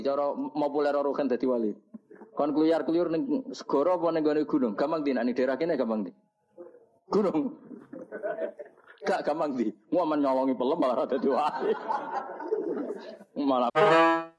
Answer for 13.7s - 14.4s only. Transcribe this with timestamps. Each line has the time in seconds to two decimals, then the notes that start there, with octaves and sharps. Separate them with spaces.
13.74 D#3
13.79 G#3
13.84 D#3
13.89 E3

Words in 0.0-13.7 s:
cara mau populer orang kan jadi wali. Kon keluar keluar neng segoro apa neng gunung. Gampang di nanti daerah kene gampang di. Gunung. Gak gampang di. Mau menyolongi pelem malah ada dua malah